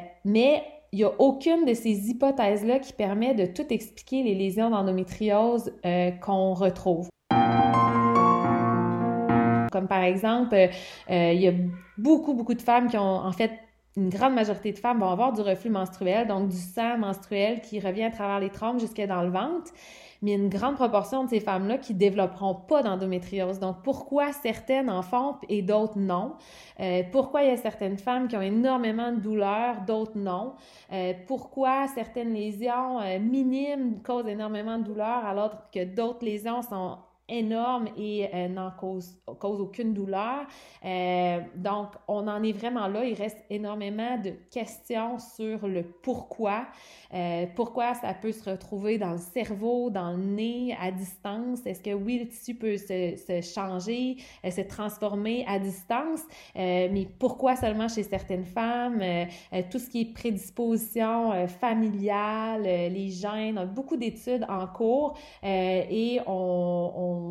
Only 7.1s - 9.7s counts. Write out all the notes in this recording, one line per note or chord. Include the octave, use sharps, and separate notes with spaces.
A#2 G5
G5
A#2
C6
A#3
C6
F3 C#6
A#2
F3
A#3
A#2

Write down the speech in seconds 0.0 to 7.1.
Il n'y a aucune de ces hypothèses-là qui permet de tout expliquer les lésions d'endométriose euh, qu'on retrouve.